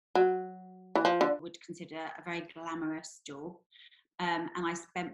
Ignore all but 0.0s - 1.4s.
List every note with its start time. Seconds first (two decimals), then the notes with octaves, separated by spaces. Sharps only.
0.15 F#3
0.95 E3
1.05 F3
1.21 D3